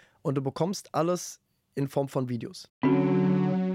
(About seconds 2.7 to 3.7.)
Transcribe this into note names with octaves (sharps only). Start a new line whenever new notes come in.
D3 F#3 C4 C#4 F#4